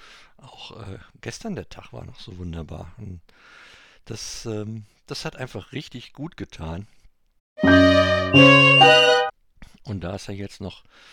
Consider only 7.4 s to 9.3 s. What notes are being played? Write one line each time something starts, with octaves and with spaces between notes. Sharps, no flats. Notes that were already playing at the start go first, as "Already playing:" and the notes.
F#2 D5 D#5 G6
C#3 C5 C#5 F7
B4 D#5 G5 F#6